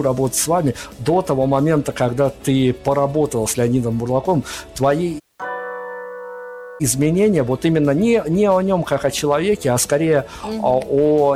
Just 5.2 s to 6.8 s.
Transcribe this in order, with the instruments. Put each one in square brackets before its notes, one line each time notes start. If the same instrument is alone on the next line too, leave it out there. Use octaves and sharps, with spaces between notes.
[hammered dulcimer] F#3 B4 D5